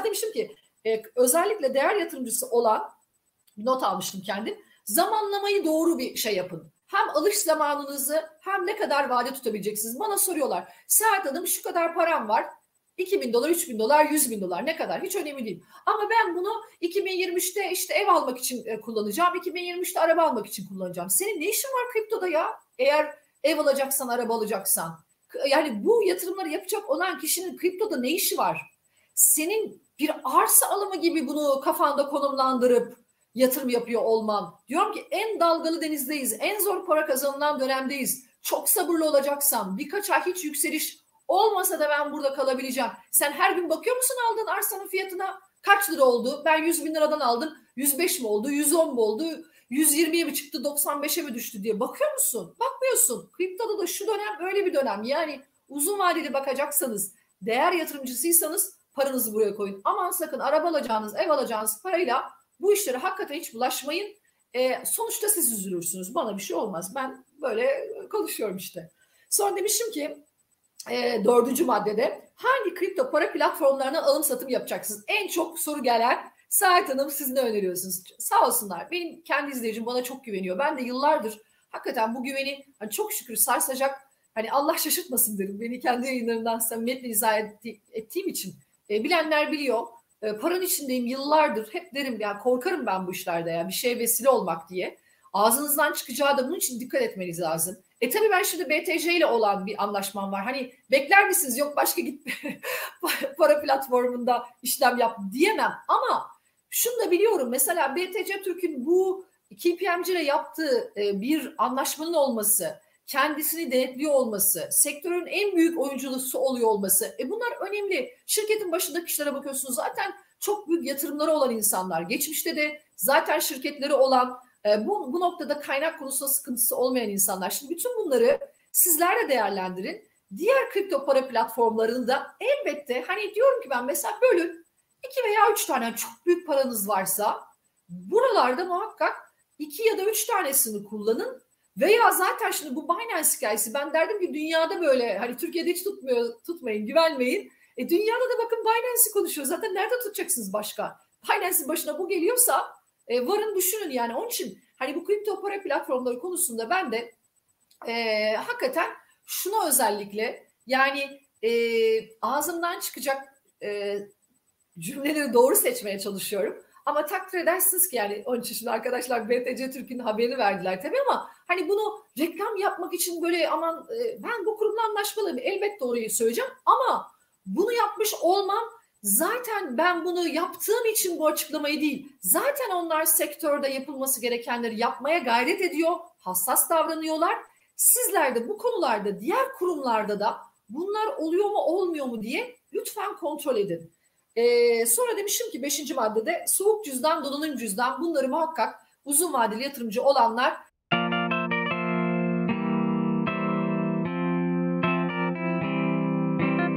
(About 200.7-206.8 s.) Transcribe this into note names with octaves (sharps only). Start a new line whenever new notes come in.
F3 A#3 D5 F5
D5 F5
C5 E5
A#4 D5
D5
F3 A#3 C5 E5
E3 G3 A#3
E3 G3 A#3 C5 E5
F3 C4
F3 C4 C5 E5
A#4 D5
E4
E3 G3 C4
E3 G3 C4
F4